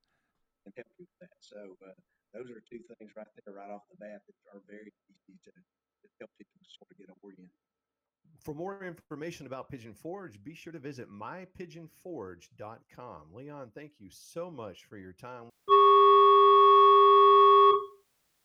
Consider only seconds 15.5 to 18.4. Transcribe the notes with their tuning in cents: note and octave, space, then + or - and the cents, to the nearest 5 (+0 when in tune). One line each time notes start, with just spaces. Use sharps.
G4 +40 C#6 +0